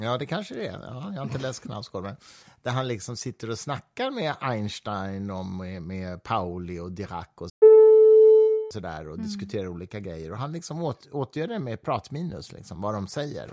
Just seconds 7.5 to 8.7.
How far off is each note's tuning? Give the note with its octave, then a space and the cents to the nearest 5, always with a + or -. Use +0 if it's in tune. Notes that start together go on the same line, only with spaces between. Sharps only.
A4 -15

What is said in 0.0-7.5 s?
Ja, det kanske det är. Ja, jag har inte läst Knausgård, men där han liksom sitter och snackar med Einstein och med, med Pauli och Dirac och